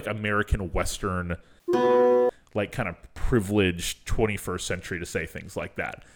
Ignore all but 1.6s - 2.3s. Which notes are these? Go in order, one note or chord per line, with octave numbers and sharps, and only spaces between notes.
F4
B3 F#4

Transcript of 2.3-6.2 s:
like kind of privileged 21st century to say things like that.